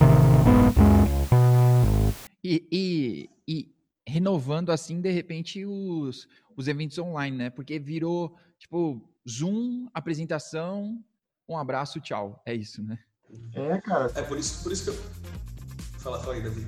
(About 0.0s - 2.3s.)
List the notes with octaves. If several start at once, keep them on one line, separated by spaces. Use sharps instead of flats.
A1 C3 D#3
F#1 B1 G#2 B3
C#2 F#2 G#3
C#2
B2
G#1